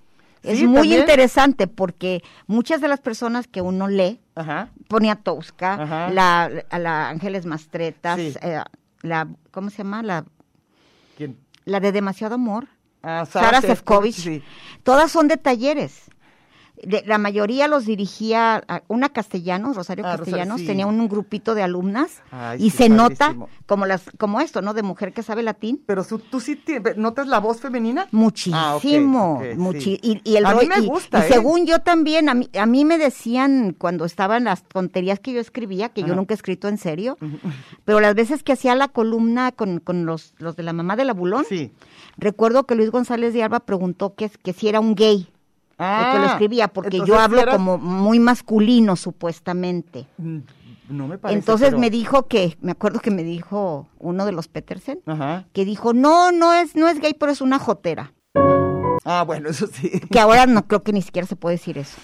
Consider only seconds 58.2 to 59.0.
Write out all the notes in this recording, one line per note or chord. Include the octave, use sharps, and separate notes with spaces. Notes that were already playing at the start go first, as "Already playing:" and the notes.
G1 F#2 C#3 F#3 C#5 C#6
B4 B5